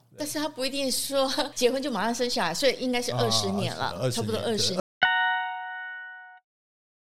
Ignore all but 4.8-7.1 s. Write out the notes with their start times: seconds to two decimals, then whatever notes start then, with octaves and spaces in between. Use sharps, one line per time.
5.03 F#5 A#5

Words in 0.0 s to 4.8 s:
但是他不一定说结婚就马上生小孩，所以应该是二十年了，差不多二十年。